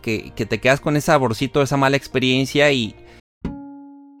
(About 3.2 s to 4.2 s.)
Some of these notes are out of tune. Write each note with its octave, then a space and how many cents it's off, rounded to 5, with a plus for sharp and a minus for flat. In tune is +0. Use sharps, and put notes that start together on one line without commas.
C#4 +25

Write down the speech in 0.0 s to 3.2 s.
Que, te quedas con ese saborcito, esa mala experiencia y,